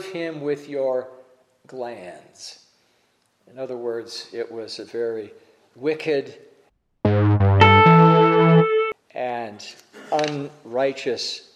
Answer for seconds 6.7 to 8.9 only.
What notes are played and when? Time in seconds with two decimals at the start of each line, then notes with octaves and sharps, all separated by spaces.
7.05 G#2
7.40 G2
7.61 A4
7.85 E3